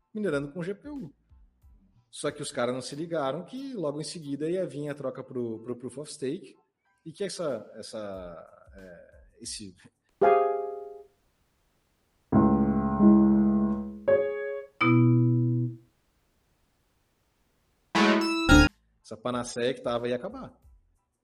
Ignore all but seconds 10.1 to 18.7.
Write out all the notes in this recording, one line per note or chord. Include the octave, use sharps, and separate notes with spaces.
G4 G#4 C5 F5 G5 G#5
C#2 A2
G#3 E4
G#4 C#5
B2 B3 E4
F#3 G#3 A3 E4
E6
D1 D3 C4 D4 G#5 A#5 F6 G#6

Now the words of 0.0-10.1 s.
minerando com GPU. Só que os caras não se ligaram que logo em seguida ia vir a troca para o Proof of Stake e que essa, essa, é, esse,